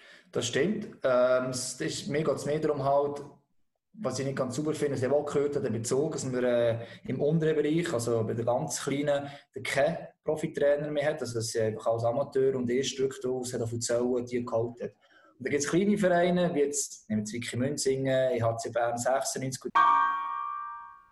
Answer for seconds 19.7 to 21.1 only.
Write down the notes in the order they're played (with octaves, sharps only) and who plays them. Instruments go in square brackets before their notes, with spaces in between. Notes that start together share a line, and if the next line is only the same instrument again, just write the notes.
[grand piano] A#5 C#6 D6 G6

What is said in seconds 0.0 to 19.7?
Das stimmt. Ähm, es ist, mir geht es mehr darum, halt, was ich nicht ganz super finde, ich auch gehört der Bezug, dass man äh, im unteren Bereich, also bei den ganz Kleinen, keinen Profitrainer mehr hat, also dass er einfach als Amateur und Erststruktur aus hat erzählen, die geholt hat. Und da gibt es kleine Vereine, wie jetzt, nehmen wir Zwicky Münzingen, EHC Bern 96,